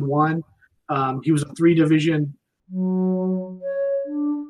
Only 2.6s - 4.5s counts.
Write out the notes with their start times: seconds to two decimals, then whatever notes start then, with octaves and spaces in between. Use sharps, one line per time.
2.69 F#3
3.62 C#5
4.06 D4